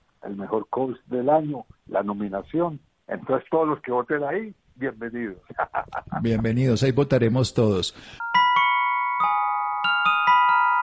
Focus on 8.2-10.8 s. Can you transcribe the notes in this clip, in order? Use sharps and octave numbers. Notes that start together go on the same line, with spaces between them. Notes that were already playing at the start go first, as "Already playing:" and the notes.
Already playing: A#5 F6
B5 B6
C#6 C#7
G#5 B5 D#6
F6 F7
D#6 D#7
B5 B6
A#5 F6